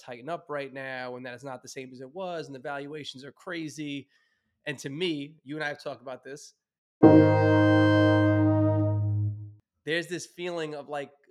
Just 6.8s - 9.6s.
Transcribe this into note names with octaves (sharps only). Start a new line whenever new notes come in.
G#2 D#3 D#4 C5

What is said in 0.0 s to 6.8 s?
tighten up right now and that it's not the same as it was and the valuations are crazy. And to me, you and I have talked about this.